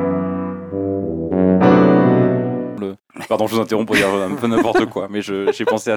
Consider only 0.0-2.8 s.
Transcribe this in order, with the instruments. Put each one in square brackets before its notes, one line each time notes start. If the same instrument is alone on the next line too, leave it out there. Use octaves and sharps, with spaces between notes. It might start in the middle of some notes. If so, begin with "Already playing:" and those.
Already playing: [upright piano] F#2 E3 B3 E4
[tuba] G2
E2
F#2
[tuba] A2 [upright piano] C3 F#3 B3 D4 F#4
[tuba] B2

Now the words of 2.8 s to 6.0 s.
Le... Pardon, je vous interromps pour dire un peu n'importe quoi, mais je- j'ai pensé à